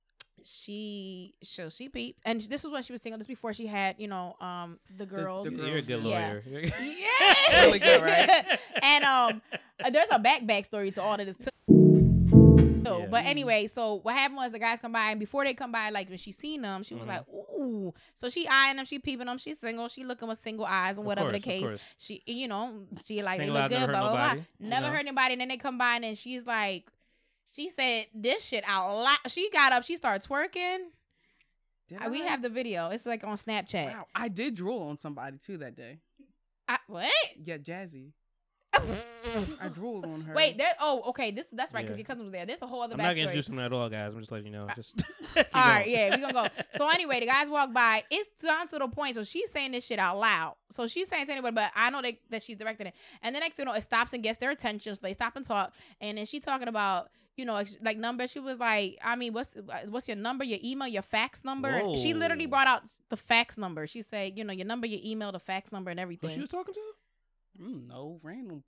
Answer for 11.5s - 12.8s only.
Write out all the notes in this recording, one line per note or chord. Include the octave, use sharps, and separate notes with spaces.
D#3 F#3 A3
F1
D#2 C#3 E3 A3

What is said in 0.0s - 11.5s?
she so she peeped, and this was when she was single. This before she had you know um the girls. the You're a good lawyer. Yeah, Really good, right? and um, there's a back backstory to all of this too.